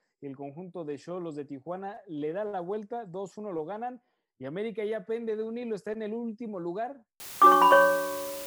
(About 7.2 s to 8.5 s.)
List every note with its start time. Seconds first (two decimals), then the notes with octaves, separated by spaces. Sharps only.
7.42 D4 F#4 C#5 D6
7.52 C#6
7.62 B5
7.71 C#5 C#6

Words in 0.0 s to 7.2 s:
y el conjunto de Cholos de Tijuana le da la vuelta, 2-1 lo ganan y América ya pende de un hilo, está en el último lugar